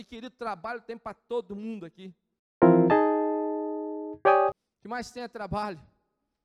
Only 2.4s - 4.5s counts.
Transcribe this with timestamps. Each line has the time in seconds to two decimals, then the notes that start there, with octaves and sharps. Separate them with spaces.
2.62 E3 F3 C4 E4 F4 A#4
2.90 D#4 G#4 D#5 A5
4.25 G4 C#5 D5 G5 G#5 D#6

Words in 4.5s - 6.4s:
O que mais tem é trabalho.